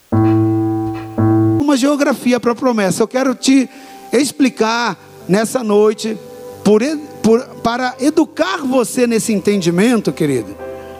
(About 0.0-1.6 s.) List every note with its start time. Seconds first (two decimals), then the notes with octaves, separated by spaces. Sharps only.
0.12 A2
1.18 A2